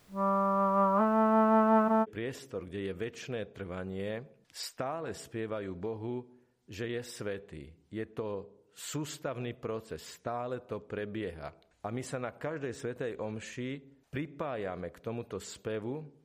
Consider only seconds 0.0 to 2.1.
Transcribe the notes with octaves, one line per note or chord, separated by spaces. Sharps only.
G3
A3
A3